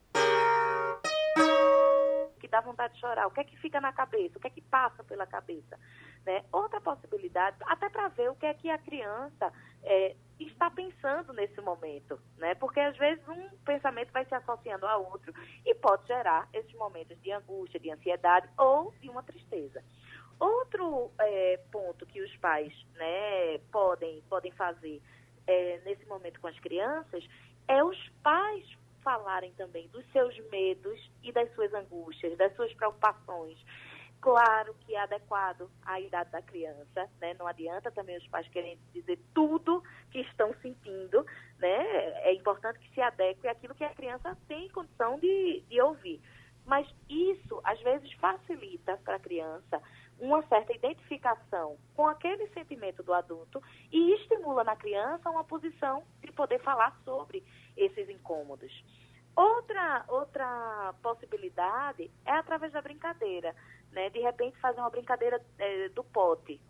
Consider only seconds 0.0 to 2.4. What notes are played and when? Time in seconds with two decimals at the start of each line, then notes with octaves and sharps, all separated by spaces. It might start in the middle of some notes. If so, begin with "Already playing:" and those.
0.15 C#3 G4 A#4
1.04 D#5
1.36 D#4 C#5